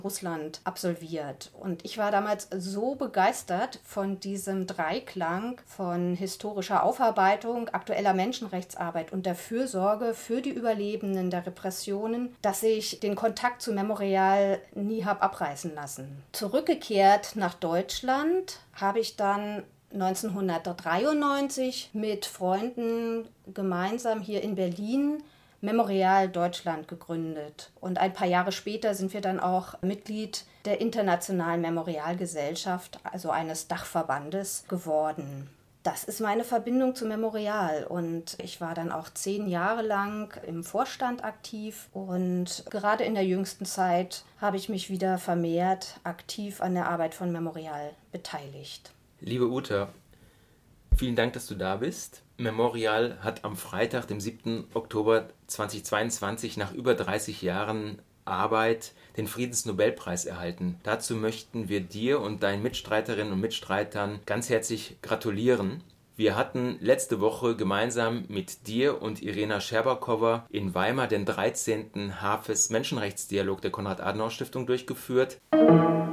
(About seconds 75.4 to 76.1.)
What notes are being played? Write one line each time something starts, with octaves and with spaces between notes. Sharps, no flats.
D#4
A#3
E3